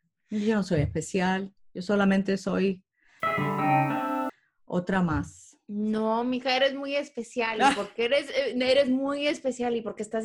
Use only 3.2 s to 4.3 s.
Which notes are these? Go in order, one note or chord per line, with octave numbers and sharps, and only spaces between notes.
G#4 E5
D3 G3
C#3 D4 D#4 G5 E6
C4 D4 E5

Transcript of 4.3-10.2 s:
otra más. No, mija, eres muy especial y porque eres, eh, eres muy especial y porque estás